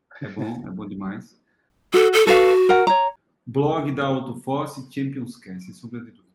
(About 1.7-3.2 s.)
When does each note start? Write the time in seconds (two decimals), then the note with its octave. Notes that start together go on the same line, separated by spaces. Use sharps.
1.94 F#4 A4
2.13 A4
2.27 F#4 A4 B4 F5
2.69 A#4 F#5
2.87 C#5 A#5